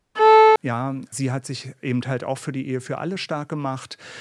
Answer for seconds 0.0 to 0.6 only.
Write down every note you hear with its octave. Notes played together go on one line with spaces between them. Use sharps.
A4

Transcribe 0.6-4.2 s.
ja, sie hat sich eben halt auch für die Ehe für alle stark gemacht.